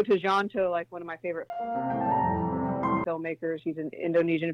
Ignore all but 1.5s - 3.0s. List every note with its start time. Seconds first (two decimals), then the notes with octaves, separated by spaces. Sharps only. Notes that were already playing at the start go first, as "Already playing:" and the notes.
Already playing: F5
1.59 A#3
1.75 C3
1.90 A2 G5
2.00 A5
2.06 G3
2.11 A#5
2.21 F2
2.36 E3
2.52 C3
2.68 G3
2.82 A2 C6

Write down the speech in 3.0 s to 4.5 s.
filmmakers. He's an Indonesian